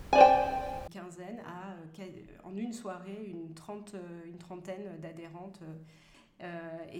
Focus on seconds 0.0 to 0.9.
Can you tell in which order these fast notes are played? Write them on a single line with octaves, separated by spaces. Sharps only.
G#5 D5 C5 G5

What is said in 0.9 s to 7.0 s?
quinzaine à, en une soirée, une, trente, une trentaine d'adhérentes euh, et